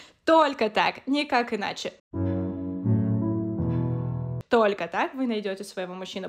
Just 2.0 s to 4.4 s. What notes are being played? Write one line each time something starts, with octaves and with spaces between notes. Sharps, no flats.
F#2 E4
F#2
A2 F#3
E4
E2 B2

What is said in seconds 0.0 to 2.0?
только так, никак иначе.